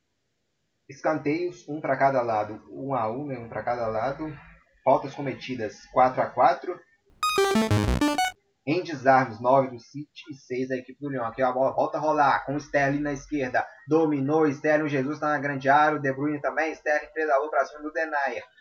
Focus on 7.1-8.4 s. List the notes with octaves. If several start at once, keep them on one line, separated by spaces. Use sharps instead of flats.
D#6
G4
A3
G#2
B1
D4
F#5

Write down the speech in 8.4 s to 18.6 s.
em desarmes, 9 do City e 6 da equipe do Lyon. Aqui a bola volta a rolar com o Sterling na esquerda. Dominou, Sterling, Jesus está na grande área. O De Bruyne também. Sterling pedalou para cima do Denayer.